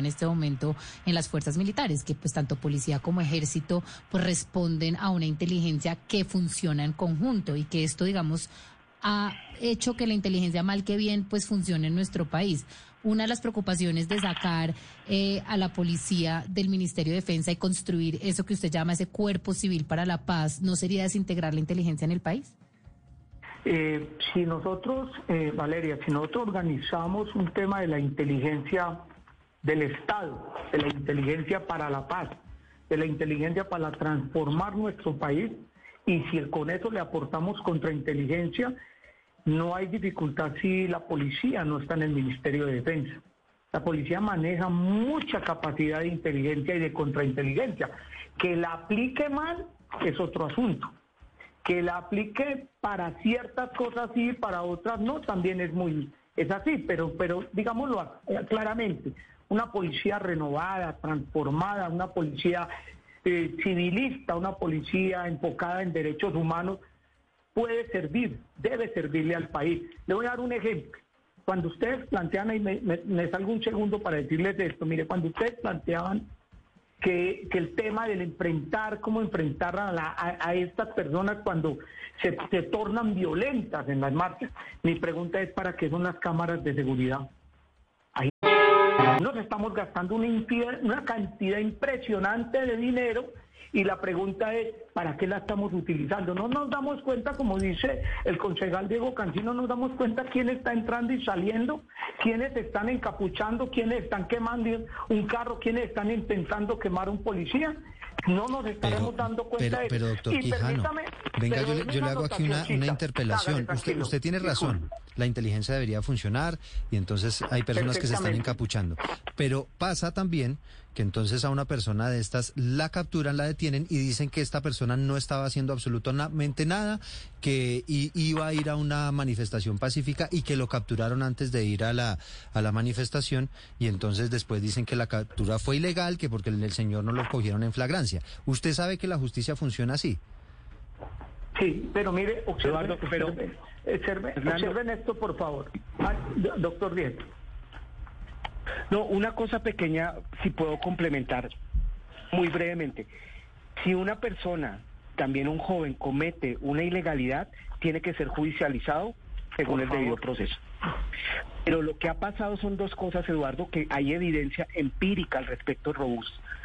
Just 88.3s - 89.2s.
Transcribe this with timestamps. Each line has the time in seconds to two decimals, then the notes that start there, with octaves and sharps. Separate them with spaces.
88.43 G3 G#4
88.98 B2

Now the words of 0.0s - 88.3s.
en este momento en las fuerzas militares, que pues tanto policía como ejército pues responden a una inteligencia que funciona en conjunto y que esto digamos ha hecho que la inteligencia mal que bien pues funcione en nuestro país una de las preocupaciones de sacar eh, a la policía del Ministerio de Defensa y construir eso que usted llama ese cuerpo civil para la paz, ¿no sería desintegrar la inteligencia en el país? Eh, si nosotros, eh, Valeria, si nosotros organizamos un tema de la inteligencia del Estado, de la inteligencia para la paz, de la inteligencia para transformar nuestro país, y si con eso le aportamos contrainteligencia, no hay dificultad si la policía no está en el Ministerio de Defensa. La policía maneja mucha capacidad de inteligencia y de contrainteligencia. Que la aplique mal es otro asunto. Que la aplique para ciertas cosas sí, para otras no, también es muy es así, pero pero digámoslo claramente, una policía renovada, transformada, una policía eh, civilista, una policía enfocada en derechos humanos puede servir, debe servirle al país. Le voy a dar un ejemplo. Cuando ustedes plantean, y me, salgo un segundo para decirles esto, mire, cuando ustedes planteaban que, el tema del enfrentar, cómo enfrentar a, la, a, estas personas cuando se, se tornan violentas en las marchas, mi pregunta es para qué son las cámaras de seguridad. Ahí